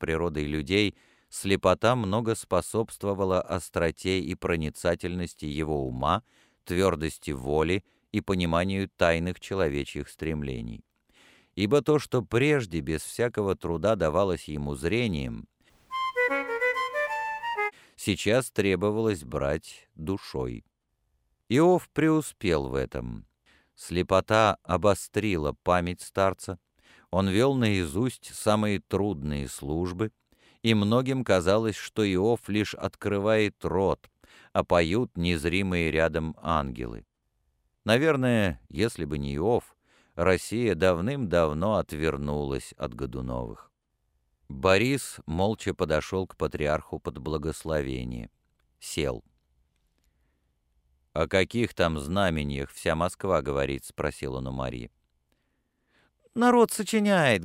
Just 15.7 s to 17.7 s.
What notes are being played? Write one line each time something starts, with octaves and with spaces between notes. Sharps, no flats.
C6
B4
C#4
A#4
B4
C6
D5
A5
A#5
G#4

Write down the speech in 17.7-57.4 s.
сейчас требовалось брать душой. Иов преуспел в этом. Слепота обострила память старца, он вел наизусть самые трудные службы, и многим казалось, что Иов лишь открывает рот, а поют незримые рядом ангелы. Наверное, если бы не Иов, Россия давным-давно отвернулась от Годуновых. Борис молча подошел к патриарху под благословение. Сел. «О каких там знамениях вся Москва говорит?»— спросил он у Марии. «Народ сочиняет,